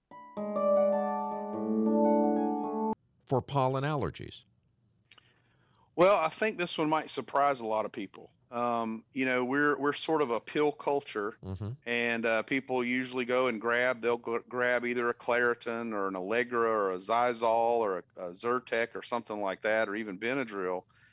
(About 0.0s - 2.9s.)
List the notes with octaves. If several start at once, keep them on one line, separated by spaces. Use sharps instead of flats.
B5
G#3
D5
F#5
A5
G#3
A2
D4
F#5
F#5
G#5
A3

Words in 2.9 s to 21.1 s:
for pollen allergies? Well, I think this one might surprise a lot of people. Um, you know, we're we're sort of a pill culture, mm-hmm. and uh, people usually go and grab. They'll go, grab either a Claritin or an Allegra or a Xyzal or a, a Zyrtec or something like that, or even Benadryl